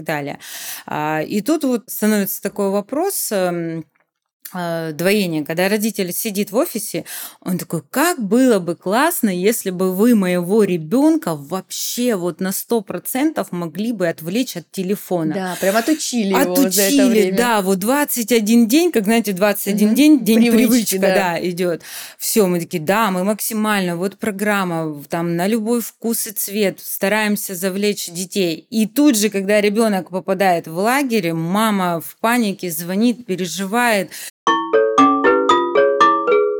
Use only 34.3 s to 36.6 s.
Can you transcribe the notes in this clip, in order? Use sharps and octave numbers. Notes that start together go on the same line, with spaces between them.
E4 C#6
A4 C#5
C#4 D6
E4 G4 B4
F4 D#6
G#4 C#5
E4 D6
G#4 B4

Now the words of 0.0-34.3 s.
далее. А, и тут вот становится такой вопрос, эм, двоение, когда родитель сидит в офисе, он такой, как было бы классно, если бы вы моего ребенка вообще вот на сто процентов могли бы отвлечь от телефона. Да, прям отучили, отучили его за это время. да, вот 21 день, как знаете, 21 угу. день, день Привычки, привычка, да, да идет. Все, мы такие, да, мы максимально, вот программа, там на любой вкус и цвет стараемся завлечь детей. И тут же, когда ребенок попадает в лагерь, мама в панике звонит, переживает,